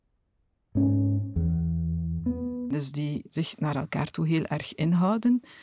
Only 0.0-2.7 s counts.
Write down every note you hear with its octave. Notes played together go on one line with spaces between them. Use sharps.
G#2 C#4
E2
B3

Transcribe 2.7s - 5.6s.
Dus die zich naar elkaar toe heel erg inhouden